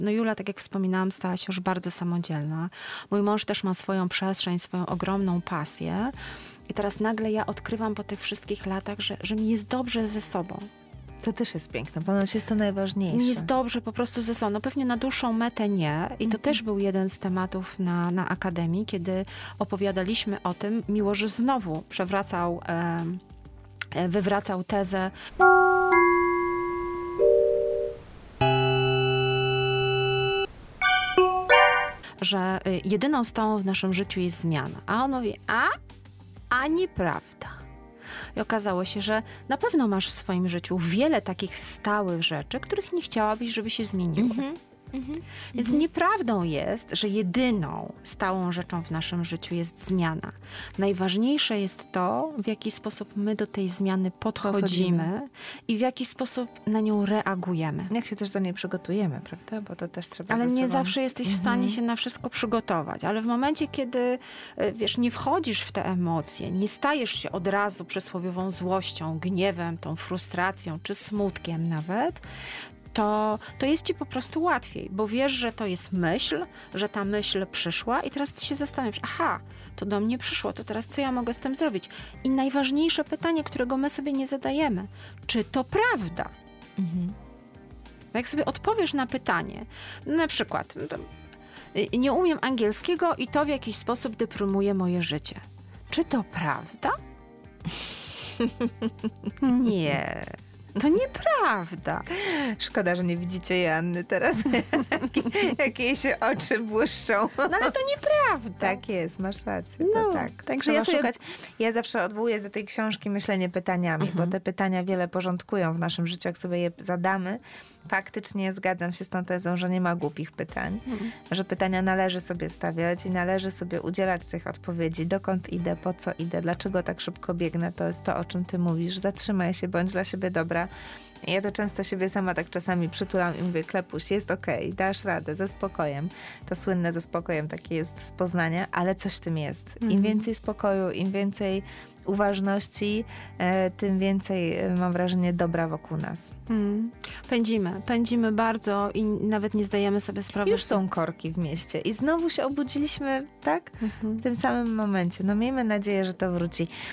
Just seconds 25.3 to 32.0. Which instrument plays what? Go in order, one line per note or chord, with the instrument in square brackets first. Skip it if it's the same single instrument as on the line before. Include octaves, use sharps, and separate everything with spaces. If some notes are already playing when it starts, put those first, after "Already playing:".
[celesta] F#4 F#5 G5 C#6 F6
F4 B5 C#6 G#6 C7
G4 A#4 C5 D5
[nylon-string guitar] C3 E5 G#5 [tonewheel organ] G4 E6 F#6
[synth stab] F#5 D6 F#6 G6
F#4
B4 D5 F#5 G5 A#5 C6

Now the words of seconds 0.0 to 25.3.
no Jula, tak jak wspominałam, stała się już bardzo samodzielna. Mój mąż też ma swoją przestrzeń, swoją ogromną pasję. I teraz nagle ja odkrywam po tych wszystkich latach, że, że mi jest dobrze ze sobą. To też jest piękne, ponoć jest to najważniejsze. Mi jest dobrze po prostu ze sobą. No pewnie na dłuższą metę nie. I to też był jeden z tematów na, na Akademii, kiedy opowiadaliśmy o tym, miło, że znowu przewracał... e, wywracał tezę,